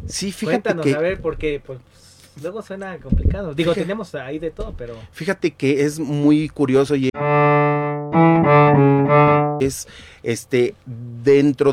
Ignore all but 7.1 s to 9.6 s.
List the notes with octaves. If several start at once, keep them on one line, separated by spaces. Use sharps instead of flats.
D3
E3
D3
C#3
D3